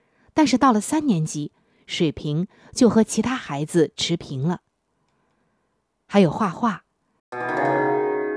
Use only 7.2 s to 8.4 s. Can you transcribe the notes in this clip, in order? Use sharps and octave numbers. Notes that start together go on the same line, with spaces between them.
B2
E3
D#3
C#3
D#3